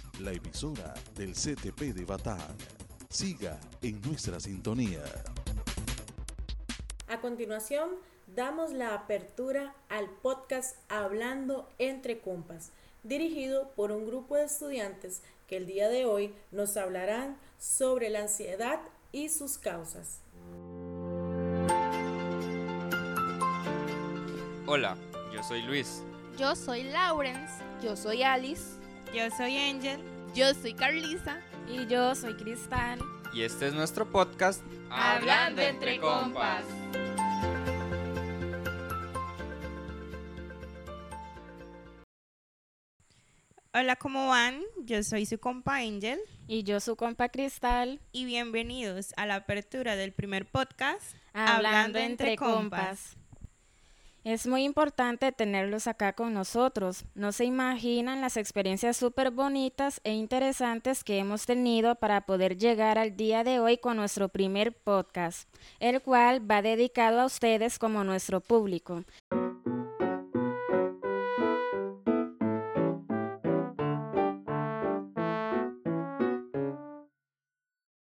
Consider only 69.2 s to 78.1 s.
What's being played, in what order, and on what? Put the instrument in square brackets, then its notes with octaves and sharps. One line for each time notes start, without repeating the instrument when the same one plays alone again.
[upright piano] F#3 B3
[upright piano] B2 [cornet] A4
[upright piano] F#3 C#4 F#4
[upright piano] B2 [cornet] B4
[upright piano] F#3 C#4 F#4
[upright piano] G3 [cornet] B4
[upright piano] B3 E4 A4
G3
B3 E4 A4
[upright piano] A2 [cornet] A4
[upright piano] E3 G3 C#4
[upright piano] A2 [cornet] G4
[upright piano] E3 G3 C#4 [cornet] B3
[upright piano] D3 [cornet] A3
[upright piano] G3 D4 G4
[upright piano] D3 [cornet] A3
[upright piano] G3 D4 G4
[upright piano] E3 [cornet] A3
[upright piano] B3 F#4
[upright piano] E3 [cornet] C#4
[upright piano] B3 F#4
[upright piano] C#3 [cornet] D4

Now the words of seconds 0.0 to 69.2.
la emisora del CTP de Batán. Siga en nuestra sintonía. A continuación, damos la apertura al podcast Hablando entre compas, dirigido por un grupo de estudiantes que el día de hoy nos hablarán sobre la ansiedad y sus causas. Hola, yo soy Luis. Yo soy Lawrence. Yo soy Alice. Yo soy Angel. Yo soy Carlisa. Y yo soy Cristal. Y este es nuestro podcast Hablando entre compas. Hola, ¿cómo van? Yo soy su compa Angel. Y yo su compa Cristal. Y bienvenidos a la apertura del primer podcast Hablando, entre, compas. Es muy importante tenerlos acá con nosotros. No se imaginan las experiencias súper bonitas e interesantes que hemos tenido para poder llegar al día de hoy con nuestro primer podcast, el cual va dedicado a ustedes como nuestro público.